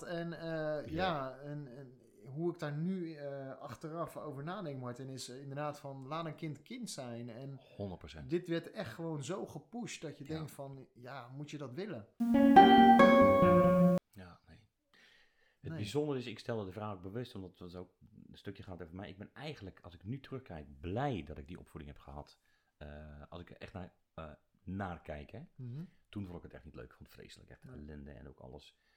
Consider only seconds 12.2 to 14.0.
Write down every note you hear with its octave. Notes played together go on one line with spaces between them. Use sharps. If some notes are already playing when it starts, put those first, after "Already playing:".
Already playing: A#3
C#4
A#3 G4
A#3
C4 C#5
G2
F3
F3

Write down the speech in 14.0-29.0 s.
Ja, nee. Het Nee. bijzondere is, ik stelde de vraag ook bewust, omdat het ook een stukje gaat over mij. Ik ben eigenlijk, als ik nu terugkijk, blij dat ik die opvoeding heb gehad. Eh, als ik echt naar, naar kijk, hè. Mhm. Toen vond ik het echt niet leuk. Ik vond het vreselijk. Echt ellende en ook alles.